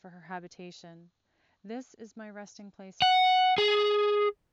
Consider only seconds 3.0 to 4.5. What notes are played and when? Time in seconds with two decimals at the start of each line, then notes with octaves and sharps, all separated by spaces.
3.02 F#5
3.58 G#4